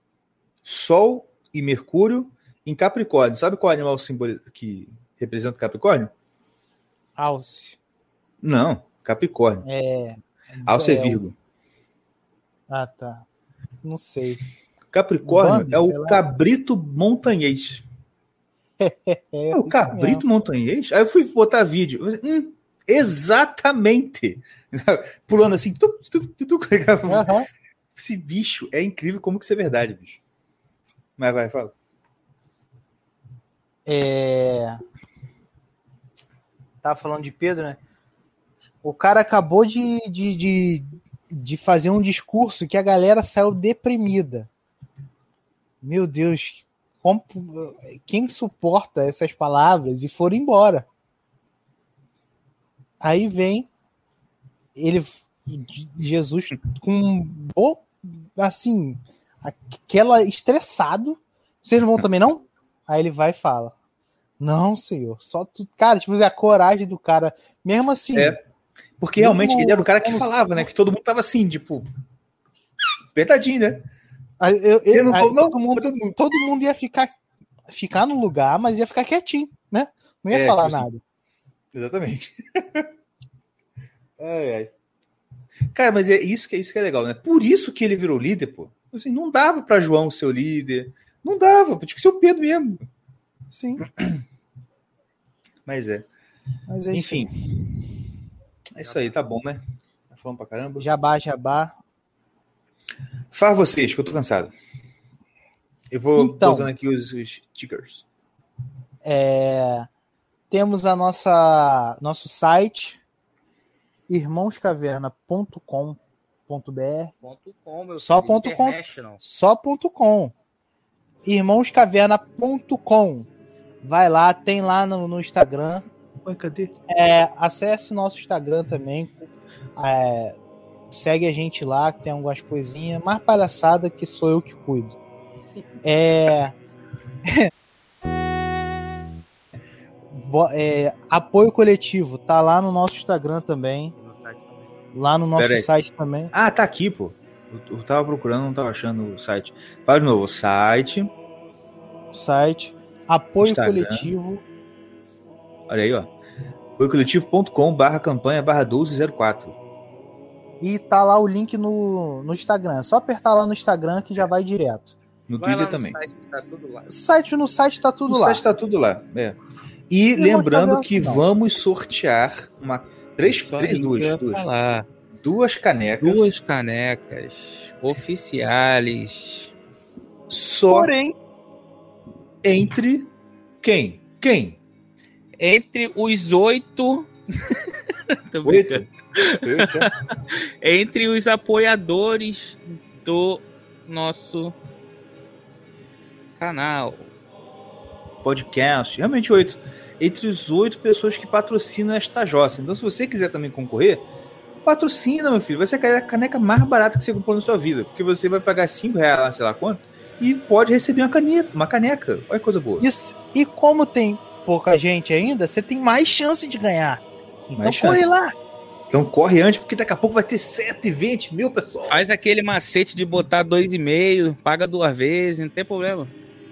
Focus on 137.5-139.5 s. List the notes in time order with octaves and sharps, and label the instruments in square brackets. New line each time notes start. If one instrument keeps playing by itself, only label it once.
[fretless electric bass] E2 [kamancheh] F#4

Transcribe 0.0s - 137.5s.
Sol e Mercúrio em Capricórnio. Sabe qual animal que representa Capricórnio? Alce. Não, Capricórnio. É. Alce é é, Virgo. Ah, tá. Não sei. Capricórnio Bambi, é o cabrito montanhês. É, o cabrito montanhês? Aí eu fui botar vídeo. Hum, exatamente. Pulando assim. tuc, tuc, tuc. mesmo. Aham. Esse bicho é incrível como que isso é verdade, bicho. Mas vai, fala. É... Tava falando de Pedro, né? O cara acabou de, de, de, de fazer um discurso que a galera saiu deprimida. Meu Deus, quem suporta essas palavras e foram embora? Aí vem ele, Jesus, com assim, aquela estressado. Vocês não vão também não? Aí ele vai e fala: Não, senhor, só tu. Cara, tipo, a coragem do cara, mesmo assim. É. Porque realmente Como- ele era o cara que falava, né? Que todo mundo tava assim, tipo. Apertadinho, né? Eu- eu- Eu não aí não, todo, mundo, todo mundo. todo mundo ia ficar, ficar no lugar, mas ia ficar quietinho, né? Não ia É, falar tipo assim, nada. Exatamente. ai, ai. Cara, mas é isso que é isso que é legal, né? Por isso que ele virou líder, pô. Assim, não dava pra João ser o líder. Não dava, tinha que ser o Pedro mesmo. Sim, Mas é. mas é isso. Enfim. É isso aí, tá bom, né? Tá falando pra caramba. Jabá, jabá. Faz vocês, que eu tô cansado. Eu vou Então. botando aqui os, os stickers. É, temos a nossa nosso site irmãoscaverna.com.br Ponto com, meu Só ponto com. só ponto .com. irmãoscaverna.com. Vai lá, tem lá no, no Instagram. Oi, cadê? É, acesse nosso Instagram também. É, segue a gente lá, que tem algumas coisinhas. Mais palhaçada que sou eu que cuido. É,